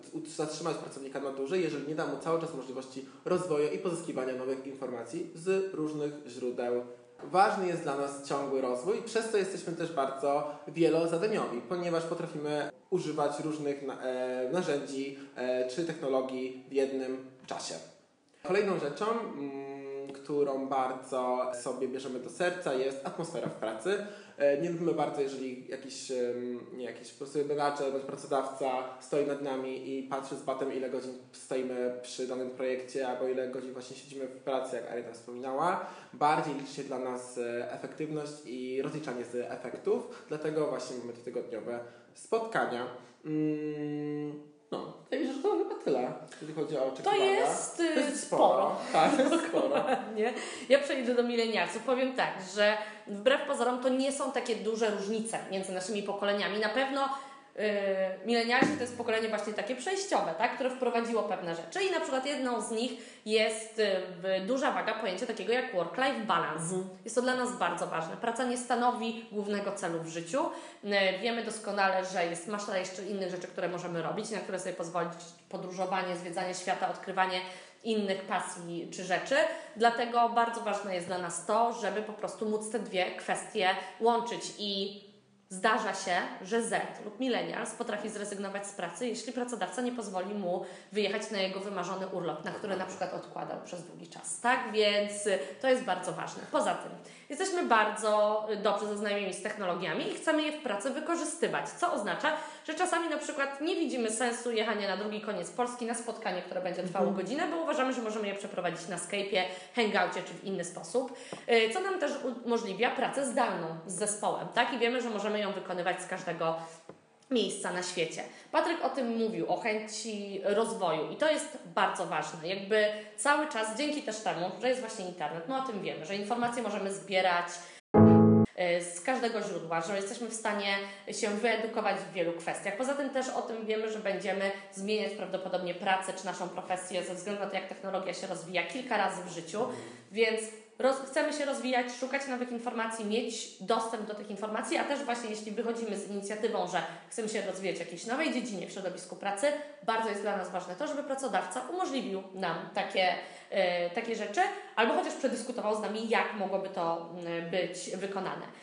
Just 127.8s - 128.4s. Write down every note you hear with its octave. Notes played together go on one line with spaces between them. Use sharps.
A2 E3 A3 G#4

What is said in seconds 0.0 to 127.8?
zatrzymać pracownika na dłużej, jeżeli nie da mu cały czas możliwości rozwoju i pozyskiwania nowych informacji z różnych źródeł. Ważny jest dla nas ciągły rozwój, przez co jesteśmy też bardzo wielozadaniowi, ponieważ potrafimy używać różnych e, narzędzi e, czy technologii w jednym czasie. Kolejną rzeczą, mm, którą bardzo sobie bierzemy do serca, jest atmosfera w pracy. E, Nie lubimy bardzo, jeżeli jakiś, nie, jakiś po prostu menadżer bądź pracodawca stoi nad nami i patrzy z batem, ile godzin stoimy przy danym projekcie, albo ile godzin właśnie siedzimy w pracy, jak Arina wspominała. Bardziej liczy się dla nas e, efektywność i rozliczanie z efektów, dlatego właśnie mamy te tygodniowe spotkania. Mm, no, wydaje mi się, że to chyba tyle, jeżeli chodzi o To oczekiwania. jest, y, To jest sporo. Tak, to jest sporo. Dokładnie. Ja przejdę do milenialsów. Powiem tak, że wbrew pozorom to nie są takie duże różnice między naszymi pokoleniami. Na pewno milenialsi to jest pokolenie właśnie takie przejściowe, tak, które wprowadziło pewne rzeczy i na przykład jedną z nich jest yy, duża waga pojęcia takiego jak work-life balance. Jest to dla nas bardzo ważne. Praca nie stanowi głównego celu w życiu. Yy, wiemy doskonale, że jest masa jeszcze innych rzeczy, które możemy robić, na które sobie pozwolić podróżowanie, zwiedzanie świata, odkrywanie innych pasji czy rzeczy. Dlatego bardzo ważne jest dla nas to, żeby po prostu móc te dwie kwestie łączyć i zdarza się, że Z lub millennials potrafi zrezygnować z pracy, jeśli pracodawca nie pozwoli mu wyjechać na jego wymarzony urlop, na który na przykład odkładał przez długi czas. Tak więc y, to jest bardzo ważne. Poza tym jesteśmy bardzo y, dobrze zaznajomieni z technologiami i chcemy je w pracy wykorzystywać, co oznacza, że czasami na przykład nie widzimy sensu jechania na drugi koniec Polski na spotkanie, które będzie trwało godzinę, bo uważamy, że możemy je przeprowadzić na Skype'ie, Hangoucie czy w inny sposób, y, co nam też umożliwia pracę zdalną z zespołem, tak? I wiemy, że możemy ją wykonywać z każdego miejsca na świecie. Patryk o tym mówił, o chęci rozwoju i to jest bardzo ważne. Jakby cały czas, dzięki też temu, że jest właśnie internet, no o tym wiemy, że informacje możemy zbierać